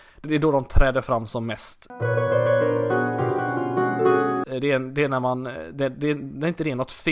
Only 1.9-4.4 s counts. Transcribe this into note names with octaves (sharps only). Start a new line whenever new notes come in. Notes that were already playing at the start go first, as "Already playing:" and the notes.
Already playing: B3
A#2 B4 C#5
B4 C#5
A#2 C5 D5
B4 C#5
D4 A#4 C5
B3 F#4 G#4
B2 F4 G4
G4
F#4
C#4
F4
G#3 F#4
A4
C#4 F#4 G#4